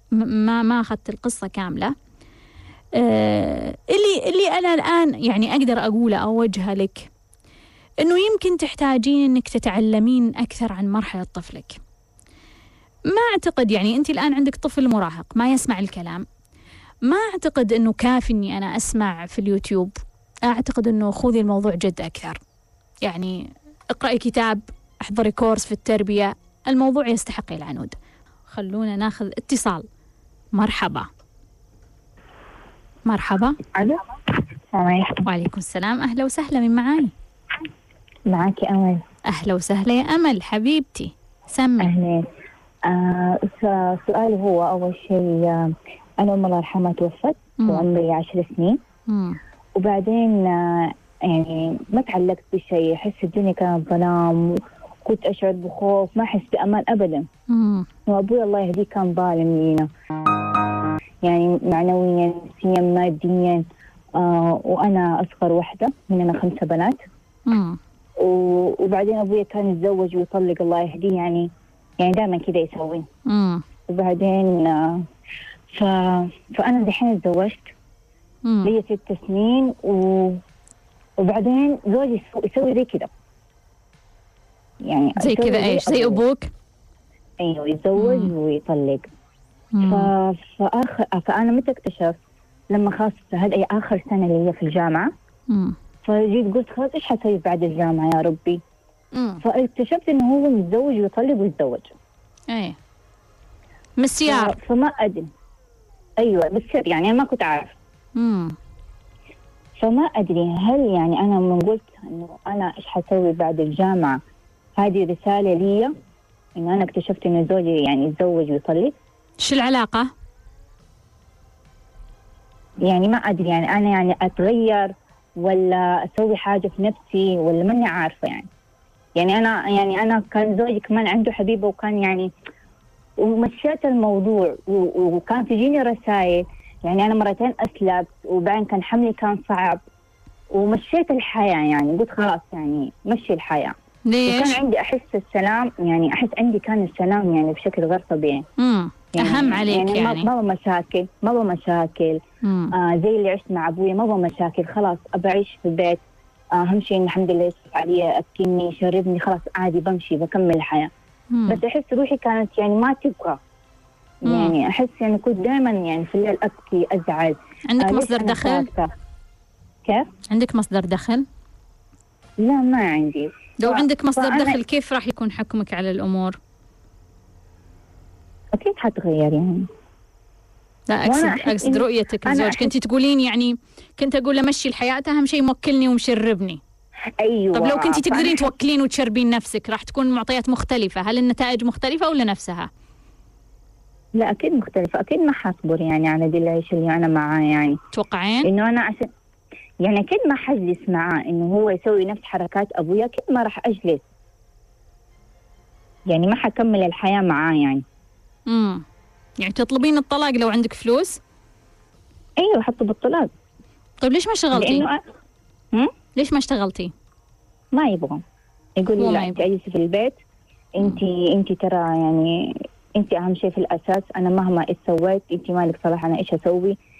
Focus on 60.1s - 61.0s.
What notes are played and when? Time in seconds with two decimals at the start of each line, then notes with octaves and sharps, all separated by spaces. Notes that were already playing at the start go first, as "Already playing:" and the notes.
Already playing: D#3
60.26 G#2 D#6
60.54 G#2 D#6
60.83 D#3